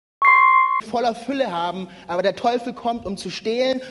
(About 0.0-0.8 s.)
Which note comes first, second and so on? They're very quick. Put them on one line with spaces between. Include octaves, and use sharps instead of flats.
C#6 C7 C6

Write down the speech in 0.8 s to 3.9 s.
voller Fülle haben, aber der Teufel kommt, um zu stehlen,